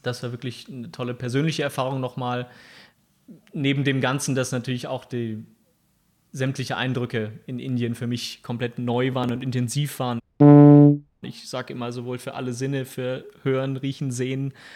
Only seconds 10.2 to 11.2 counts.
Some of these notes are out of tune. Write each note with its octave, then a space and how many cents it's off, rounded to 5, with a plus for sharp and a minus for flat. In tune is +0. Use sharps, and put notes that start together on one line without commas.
D3 -15